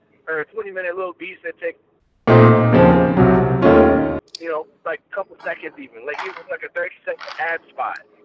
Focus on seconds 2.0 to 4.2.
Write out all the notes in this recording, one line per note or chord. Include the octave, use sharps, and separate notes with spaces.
A#2 A3 C4 D#4
D#2 C#3 F3 C4
C2 C3 F#3
D#2 D#3 A3 C#4 F4